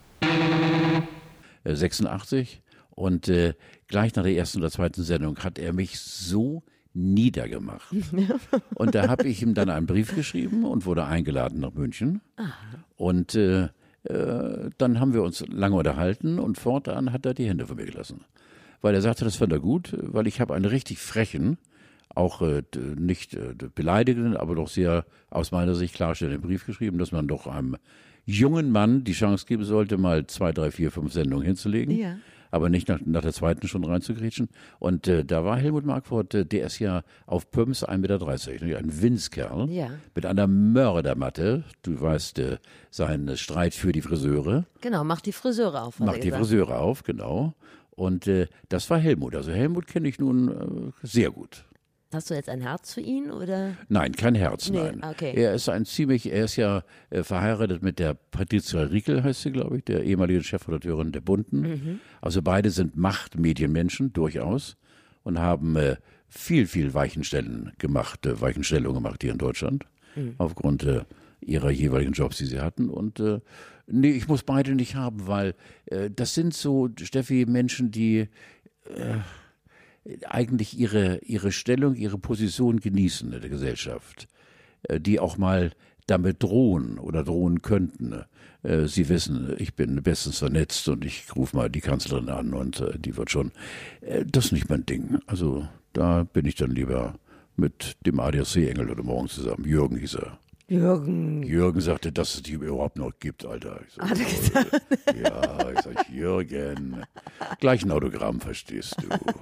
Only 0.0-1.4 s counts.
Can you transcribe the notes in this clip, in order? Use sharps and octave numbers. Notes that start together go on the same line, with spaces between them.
D#3 E3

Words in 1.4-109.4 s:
äh, 86. Und äh, gleich nach der ersten oder zweiten Sendung hat er mich so niedergemacht. Und da habe ich ihm dann einen Brief geschrieben und wurde eingeladen nach München. Und äh, Äh, dann haben wir uns lange unterhalten und fortan hat er die Hände von mir gelassen. Weil er sagte, das fand er gut, weil ich habe einen richtig frechen, auch äh, nicht äh, beleidigenden, aber doch sehr aus meiner Sicht klarstellenden Brief geschrieben, dass man doch einem jungen Mann die Chance geben sollte, mal zwei, drei, vier, fünf Sendungen hinzulegen. Ja. Aber nicht nach, nach der zweiten schon reinzugrätschen. Und äh, da war Helmut Markwort, äh, der ist ja auf Pumps 1,30 Meter, ne, ein Winzkerl Ja. mit einer Mördermatte. Du weißt, äh, sein Streit für die Friseure. Genau, mach die Friseure auf. Macht die gesagt. Friseure auf, genau. Und äh, das war Helmut. Also Helmut kenne ich nun äh, sehr gut. Hast du jetzt ein Herz für ihn oder? Nein, kein Herz, Nee, nein. okay. Er ist ein ziemlich, er ist ja äh, verheiratet mit der Patricia Riekel, heißt sie, glaube ich, der ehemaligen Chefredakteurin der Bunden. Mhm. Also beide sind Machtmedienmenschen, durchaus, und haben äh, viel, viel Weichenstellen gemacht, äh, Weichenstellungen gemacht hier in Deutschland, Mhm. aufgrund äh, ihrer jeweiligen Jobs, die sie hatten. Und äh, nee, ich muss beide nicht haben, weil äh, das sind so, Steffi, Menschen, die eigentlich ihre, ihre Stellung, ihre Position genießen in der Gesellschaft, äh, die auch mal damit drohen oder drohen könnten. Äh, Sie wissen, ich bin bestens vernetzt und ich rufe mal die Kanzlerin an und äh, die wird schon. Das ist nicht mein Ding. Also da bin ich dann lieber mit dem ADAC-Engel heute Morgen zusammen. Jürgen hieß er. Jürgen. Jürgen sagte, dass es die überhaupt noch gibt, Alter. Ich sag, Hat er gesagt? Ja, ich sag, Jürgen. Gleich ein Autogramm, verstehst du.